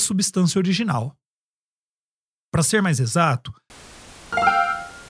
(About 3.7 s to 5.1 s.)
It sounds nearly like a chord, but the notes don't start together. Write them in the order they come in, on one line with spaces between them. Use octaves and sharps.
F6 F5 E6 G5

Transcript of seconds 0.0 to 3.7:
substância original. Para ser mais exato,